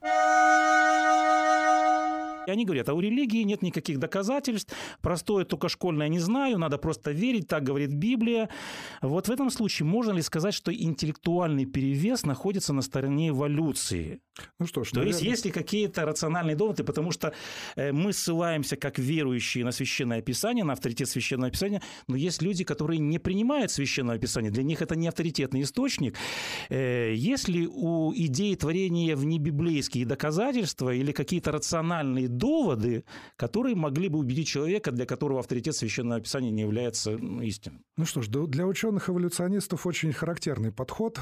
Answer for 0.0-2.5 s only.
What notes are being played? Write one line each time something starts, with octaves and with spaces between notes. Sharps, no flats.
D#4 F#5